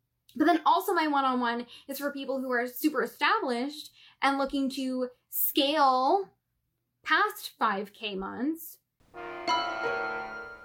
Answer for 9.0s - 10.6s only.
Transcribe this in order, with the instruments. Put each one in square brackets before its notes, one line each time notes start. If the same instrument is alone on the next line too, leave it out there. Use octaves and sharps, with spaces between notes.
[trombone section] F#2 D#3 F4
[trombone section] D2 A2 [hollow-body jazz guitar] E4 [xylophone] F5 B5 E6 [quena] F6
[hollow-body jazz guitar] A#4 B4 C#5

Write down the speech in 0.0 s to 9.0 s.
But then also my one-on-one is for people who are super established and looking to scale past 5k months